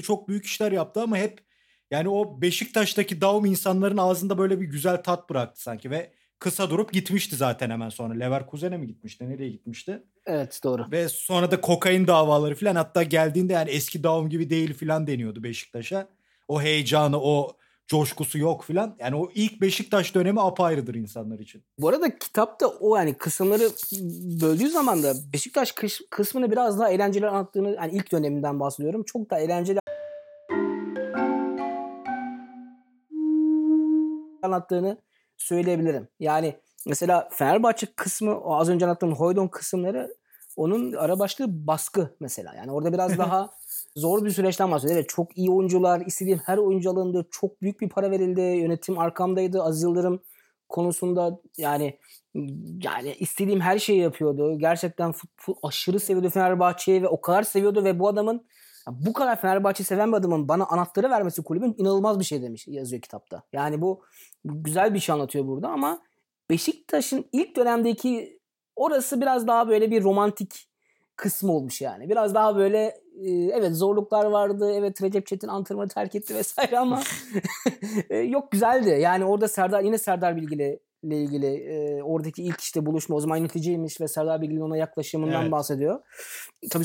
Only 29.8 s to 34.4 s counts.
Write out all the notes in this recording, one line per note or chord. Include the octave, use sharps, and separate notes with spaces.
D5
G#3 D4 E4 F4 G4
C5
A#3 C4 C#4 F#4 G5 A5
F5 G#5 C#6
B3 G5
D#4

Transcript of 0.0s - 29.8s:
çok büyük işler yaptı ama hep yani o Beşiktaş'taki Daum insanların ağzında böyle bir güzel tat bıraktı sanki ve kısa durup gitmişti zaten hemen sonra. Leverkusen'e mi gitmişti? Nereye gitmişti? Evet doğru. Ve sonra da kokain davaları falan hatta geldiğinde yani eski Daum gibi değil falan deniyordu Beşiktaş'a. O heyecanı, o coşkusu yok falan. Yani o ilk Beşiktaş dönemi apayrıdır insanlar için. Bu arada kitapta o yani kısımları böldüğü zaman da Beşiktaş kısmını biraz daha eğlenceli anlattığını yani ilk döneminden bahsediyorum. Çok daha eğlenceli